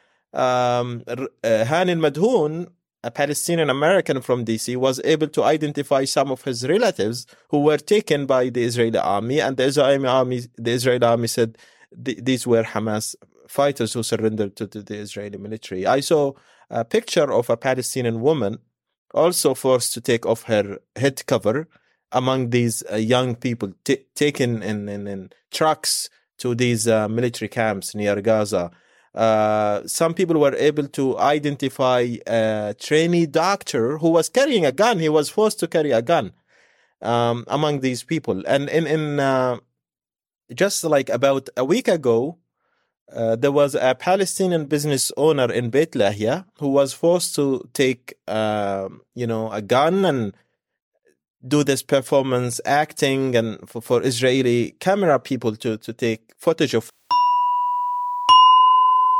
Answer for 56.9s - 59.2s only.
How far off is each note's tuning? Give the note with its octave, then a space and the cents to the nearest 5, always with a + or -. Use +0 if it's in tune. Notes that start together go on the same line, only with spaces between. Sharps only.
B5 -5
B5 +45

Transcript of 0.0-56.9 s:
um, uh, Hani Madhoun, a Palestinian American from DC, was able to identify some of his relatives who were taken by the Israeli army, and the Israeli army, the Israeli army said th- these were Hamas fighters who surrendered to, to the Israeli military. I saw a picture of a Palestinian woman also forced to take off her head cover among these uh, young people t- taken in, in, in, trucks to these uh, military camps near Gaza. Uh, some people were able to identify a trainee doctor who was carrying a gun. He was forced to carry a gun um, among these people. And in, in uh, just like about a week ago, uh, there was a Palestinian business owner in Beit Lahia who was forced to take, uh, you know, a gun and do this performance acting and for, for Israeli camera people to, to take footage of